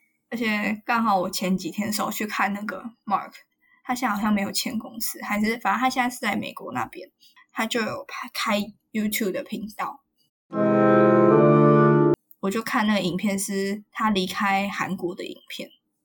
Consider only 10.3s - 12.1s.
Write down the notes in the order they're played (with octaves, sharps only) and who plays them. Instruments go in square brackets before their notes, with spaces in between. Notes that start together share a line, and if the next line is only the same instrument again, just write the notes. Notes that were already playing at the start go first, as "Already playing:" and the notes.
[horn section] C3 E3 G#3 C4 [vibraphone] E4
[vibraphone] F4
G#4
F4
[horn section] D3 A3 D4
[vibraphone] G#4
F4
E4 G#4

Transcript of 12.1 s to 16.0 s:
我就看那个影片是他离开韩国的影片，